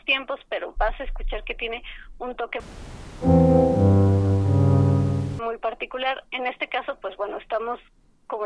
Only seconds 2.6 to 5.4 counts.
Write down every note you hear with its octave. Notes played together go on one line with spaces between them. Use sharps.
E2 C4
G2
G2 C#3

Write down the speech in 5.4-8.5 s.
muy particular. En este caso, pues bueno, estamos, como